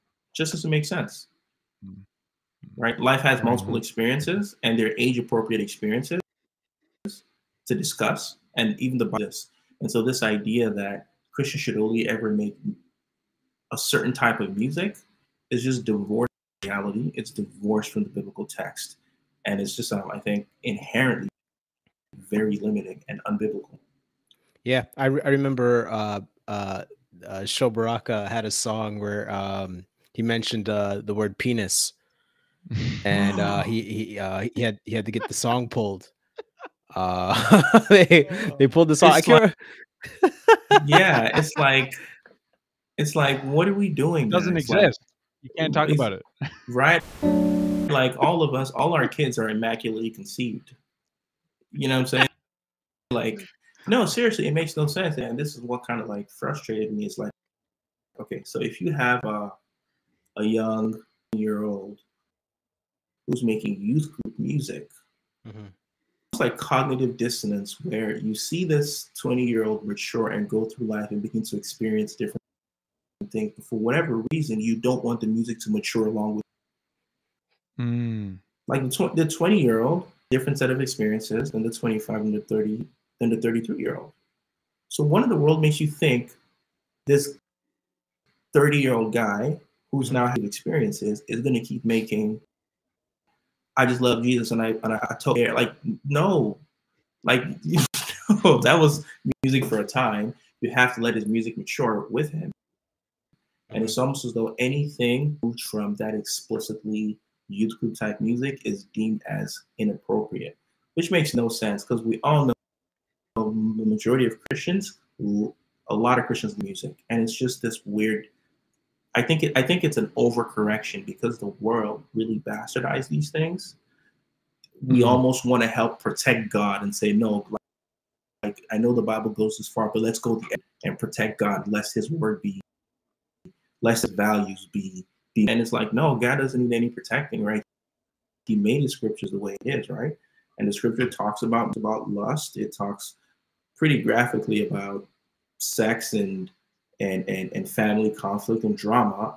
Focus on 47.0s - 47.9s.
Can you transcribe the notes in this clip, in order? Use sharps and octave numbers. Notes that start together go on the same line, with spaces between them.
F#2 F#3 A3 D4 D5